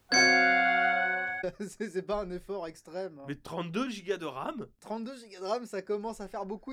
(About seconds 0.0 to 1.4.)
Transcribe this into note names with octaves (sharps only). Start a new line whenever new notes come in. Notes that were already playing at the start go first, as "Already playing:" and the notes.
F#3 C4 F#4 F5 F#5 G#6 C#7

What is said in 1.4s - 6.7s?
c'est c'est pas un effort extrême. hein. mais 32 Go de RAM, 32 Go de RAM, ça commence à faire beaucoup.